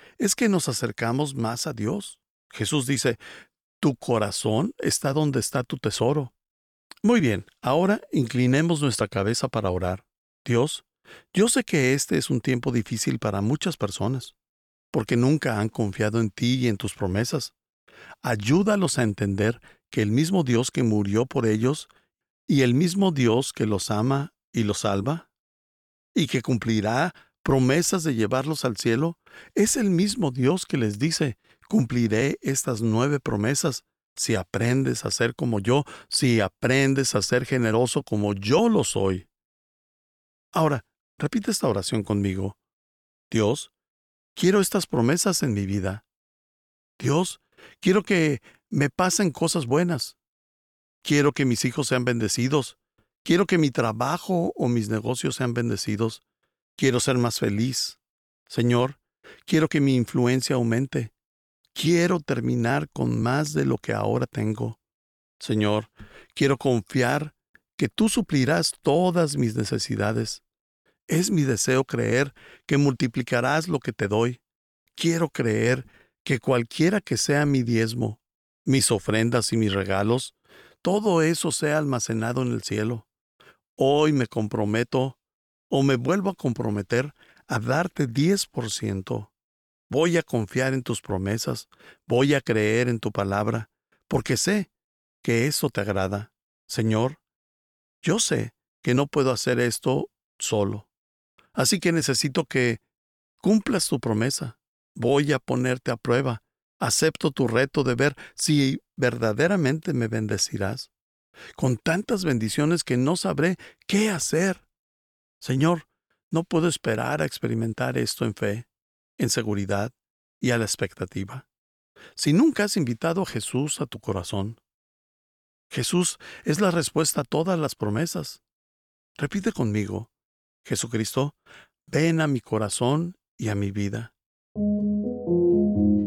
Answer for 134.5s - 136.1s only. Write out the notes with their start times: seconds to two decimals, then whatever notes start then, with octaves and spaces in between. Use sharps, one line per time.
134.55 G#3
134.79 G#3
135.04 B3
135.27 F3
135.52 G#3
135.75 G#2